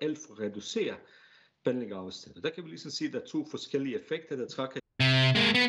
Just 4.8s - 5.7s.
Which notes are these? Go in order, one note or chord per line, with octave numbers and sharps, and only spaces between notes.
C3
G#3 A#3
B3